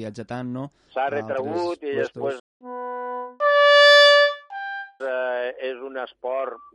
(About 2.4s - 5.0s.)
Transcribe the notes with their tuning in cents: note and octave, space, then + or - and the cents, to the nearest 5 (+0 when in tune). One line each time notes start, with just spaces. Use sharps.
B3 +5
D5 -25
G5 +15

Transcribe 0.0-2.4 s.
viatjar tant, no? S'ha retragut i després